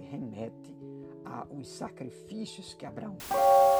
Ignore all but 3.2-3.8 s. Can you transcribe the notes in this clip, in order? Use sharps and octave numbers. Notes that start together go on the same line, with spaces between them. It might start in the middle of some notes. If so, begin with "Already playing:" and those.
G4 C#5 F5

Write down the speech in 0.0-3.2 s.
remete aos sacrifícios que Abraão